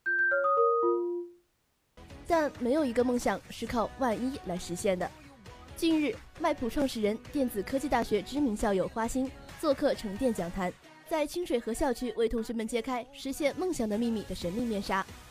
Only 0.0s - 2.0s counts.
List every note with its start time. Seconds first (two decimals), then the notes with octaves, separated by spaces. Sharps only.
0.06 F4 G6
0.19 G6
0.31 C#5 F6
0.44 D#6
0.57 A#4 D#6
0.83 F4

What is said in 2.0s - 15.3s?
但没有一个梦想是靠万一来实现的。近日，麦普创始人、电子科技大学知名校友花心做客成电讲坛，在清水河校区为同学们揭开实现梦想的秘密的神秘面纱。